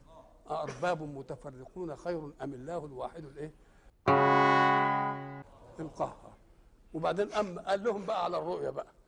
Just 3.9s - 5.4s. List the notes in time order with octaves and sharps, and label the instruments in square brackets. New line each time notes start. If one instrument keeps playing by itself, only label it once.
[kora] C#3 [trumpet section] G#3 G5 B5 [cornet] F#4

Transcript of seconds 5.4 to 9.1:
القهار وبعدين اما قال لهم بقى على الرؤيا بقى.